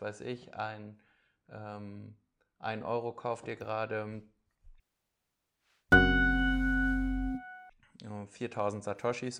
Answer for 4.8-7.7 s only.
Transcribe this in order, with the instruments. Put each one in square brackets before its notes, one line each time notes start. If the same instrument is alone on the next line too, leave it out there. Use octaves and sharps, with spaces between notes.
[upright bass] F#1 [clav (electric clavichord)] F#2 [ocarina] C4 [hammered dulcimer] F#5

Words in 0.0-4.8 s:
weiß ich, ein, ähm, ein Euro kauft dir gerade